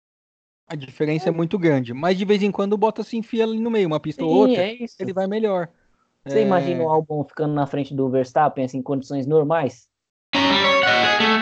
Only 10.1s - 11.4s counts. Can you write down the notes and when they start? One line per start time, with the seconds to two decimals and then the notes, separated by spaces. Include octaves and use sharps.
10.35 C#4 A#5
10.50 G3
10.64 C#5
10.83 D#5 F#5
11.03 G#4
11.20 A3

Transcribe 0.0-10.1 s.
a diferença é, é muito grande. Mas de vez em quando o Bottas se enfia ali no meio, uma pista Sim, ou outra, é ele vai melhor. Você é... imagina o Albon ficando na frente do Verstappen assim, em condições normais?